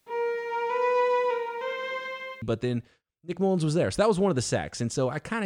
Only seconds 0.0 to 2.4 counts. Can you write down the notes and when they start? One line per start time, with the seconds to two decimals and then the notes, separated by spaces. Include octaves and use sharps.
0.09 A#4
0.70 B4
1.30 A#4
1.61 C5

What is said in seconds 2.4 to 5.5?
But then Nick Mullens was there, so that was one of the sacks, and so I kind